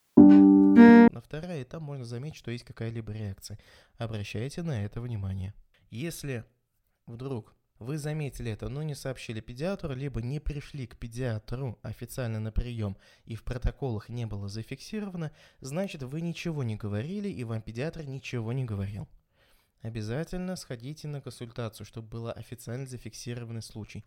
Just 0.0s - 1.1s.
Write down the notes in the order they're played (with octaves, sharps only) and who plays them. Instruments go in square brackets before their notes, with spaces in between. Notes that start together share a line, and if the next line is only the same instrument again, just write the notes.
[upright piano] G3 D4 G4
[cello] A#3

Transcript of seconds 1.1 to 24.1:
на вторая, и там можно заметить, что есть какая-либо реакция. Обращайте на это внимание. Если вдруг вы заметили это, но не сообщили педиатру, либо не пришли к педиатру официально на прием и в протоколах не было зафиксировано, значит вы ничего не говорили и вам педиатр ничего не говорил. Обязательно сходите на консультацию, чтобы был официально зафиксированный случай.